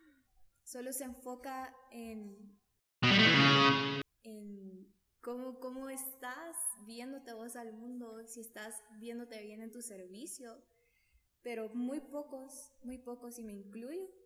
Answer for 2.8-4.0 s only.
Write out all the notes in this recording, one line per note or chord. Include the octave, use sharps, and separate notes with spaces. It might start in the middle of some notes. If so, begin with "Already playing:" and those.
B2
G3
A3
E3
C#3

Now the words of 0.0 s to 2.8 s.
solo se enfoca en,